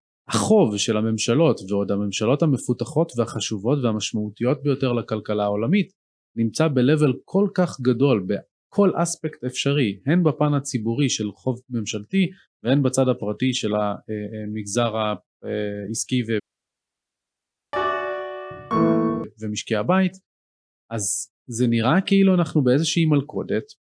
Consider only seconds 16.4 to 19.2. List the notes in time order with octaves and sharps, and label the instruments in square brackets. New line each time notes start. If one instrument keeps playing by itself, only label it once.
[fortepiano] F#4 D5 [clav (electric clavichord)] E5 G#5
[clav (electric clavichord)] E3 A3 A#3 [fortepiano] C#6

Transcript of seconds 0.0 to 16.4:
החוב של הממשלות ועוד הממשלות המפותחות והחשובות והמשמעותיות ביותר לכלכלה העולמית נמצא ב-level כל כך גדול בכל אספקט אפשרי, הן בפן הציבורי של חוב ממשלתי והן בצד הפרטי של המגזר העסקי